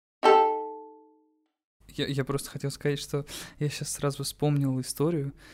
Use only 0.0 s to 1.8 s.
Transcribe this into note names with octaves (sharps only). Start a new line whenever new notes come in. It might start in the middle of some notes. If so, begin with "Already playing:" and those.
D#4 G4 A4